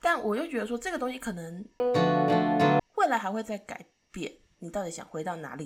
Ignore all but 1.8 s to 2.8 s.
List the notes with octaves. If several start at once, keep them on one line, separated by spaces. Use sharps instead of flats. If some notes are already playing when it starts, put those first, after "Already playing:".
Already playing: B3
D3 F3 A3 F#4
D3 F3 A3
D3 F#3 B3 F4